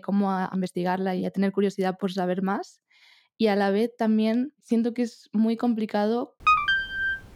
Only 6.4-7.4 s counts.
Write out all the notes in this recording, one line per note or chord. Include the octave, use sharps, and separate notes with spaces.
D#6
D6
G6